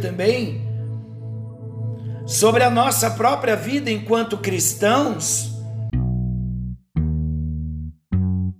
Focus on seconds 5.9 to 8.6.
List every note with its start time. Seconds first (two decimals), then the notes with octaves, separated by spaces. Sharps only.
5.93 B1
6.97 D#2
8.13 F#2